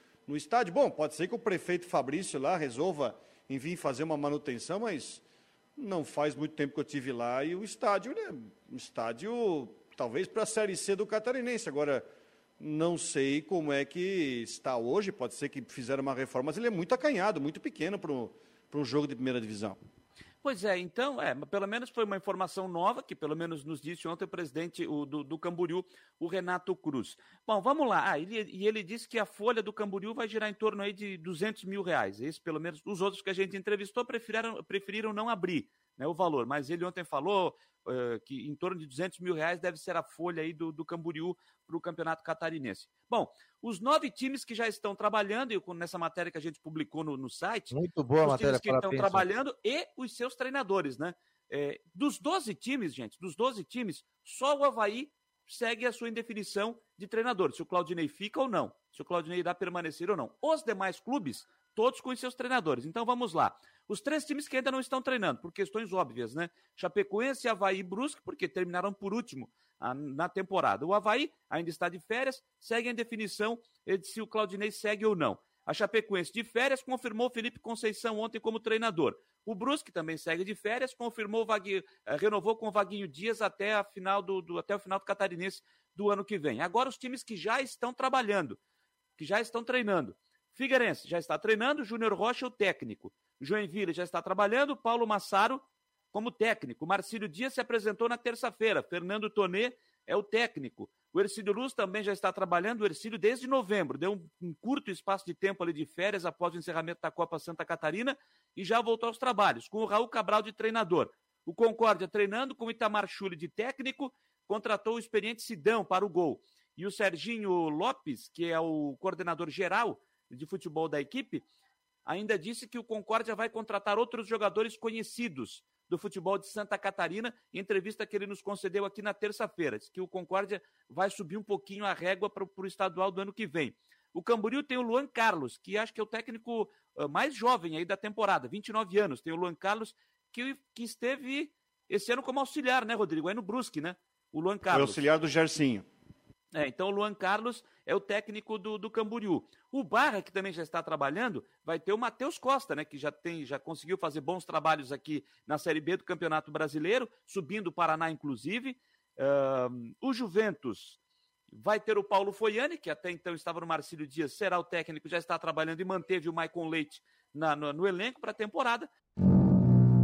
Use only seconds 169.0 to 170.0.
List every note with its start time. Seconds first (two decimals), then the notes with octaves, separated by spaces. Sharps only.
169.19 F#1 C2
169.59 B1